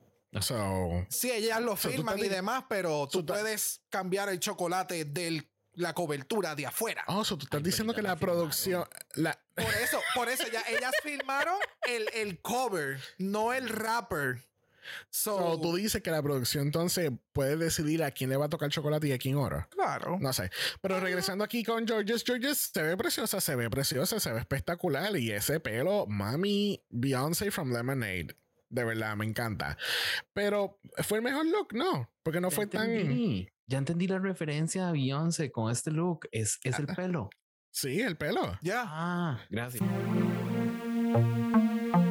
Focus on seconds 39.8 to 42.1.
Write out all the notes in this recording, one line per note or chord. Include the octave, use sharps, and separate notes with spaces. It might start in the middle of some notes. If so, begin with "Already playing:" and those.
Already playing: A#2 F3 G3
A3
A#3
A#2
A3 A#3
F3